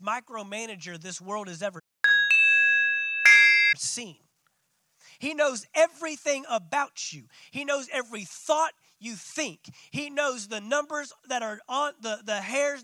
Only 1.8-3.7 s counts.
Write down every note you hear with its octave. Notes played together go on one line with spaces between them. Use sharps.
G#6
E7
G#6 C7 D7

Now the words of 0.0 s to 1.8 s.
micromanager this world has ever